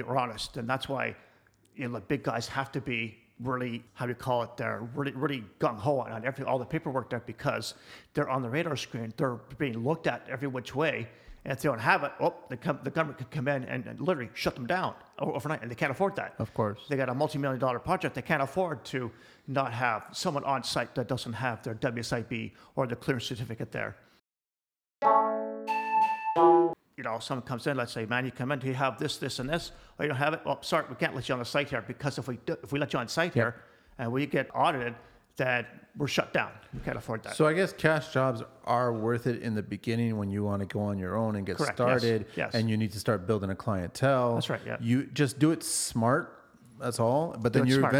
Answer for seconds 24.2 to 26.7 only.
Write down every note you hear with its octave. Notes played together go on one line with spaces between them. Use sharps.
A3 C#4
A5
A5
E3 F4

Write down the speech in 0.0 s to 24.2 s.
honest. And that's why you know, the big guys have to be really, how do you call it, they're really, really gung ho on everything, all the paperwork there because they're on the radar screen. They're being looked at every which way. And if they don't have it, oh, the, com- the government could come in and, and literally shut them down overnight, and they can't afford that. Of course. They got a multi million dollar project. They can't afford to not have someone on site that doesn't have their WSIB or the clearance certificate there.